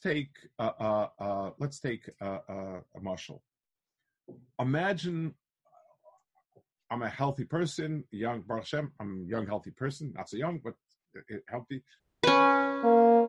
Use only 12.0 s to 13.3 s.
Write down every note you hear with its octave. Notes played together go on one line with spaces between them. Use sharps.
C#4 B4
A#3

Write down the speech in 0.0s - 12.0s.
take uh, uh, uh, let's take uh, uh, a mashal. Imagine I'm a healthy person, young Baruch Hashem, I'm a young healthy person, not so young, but healthy,